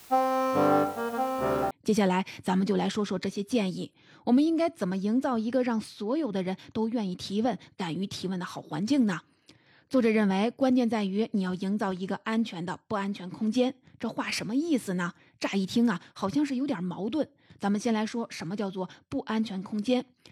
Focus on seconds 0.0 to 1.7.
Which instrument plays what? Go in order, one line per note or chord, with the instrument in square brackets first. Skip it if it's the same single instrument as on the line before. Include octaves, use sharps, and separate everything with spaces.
[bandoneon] C4
G2 D3 G3
A#3
A#3
C4
D2 C3 G3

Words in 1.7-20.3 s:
接下来，咱们就来说说这些建议，我们应该怎么营造一个让所有的人都愿意提问、敢于提问的好环境呢？作者认为，关键在于你要营造一个安全的不安全空间。这话什么意思呢？乍一听啊，好像是有点矛盾。咱们先来说什么叫做不安全空间。